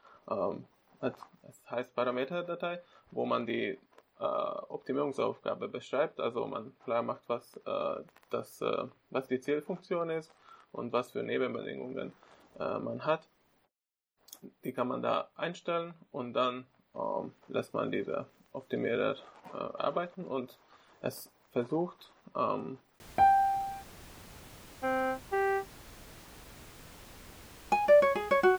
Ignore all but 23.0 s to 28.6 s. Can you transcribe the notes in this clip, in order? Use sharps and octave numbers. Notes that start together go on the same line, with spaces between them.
G5
C4
G4
G#5
D5
C#5
G#4
C#5
F#4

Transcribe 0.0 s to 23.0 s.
ähm, es heißt Parameterdatei, wo man die äh, Optimierungsaufgabe beschreibt, also man klar macht, was, äh, das, äh, was die Zielfunktion ist und was für Nebenbedingungen äh, man hat. Die kann man da einstellen und dann ähm, lässt man diese Optimierer äh, arbeiten und es versucht, ähm,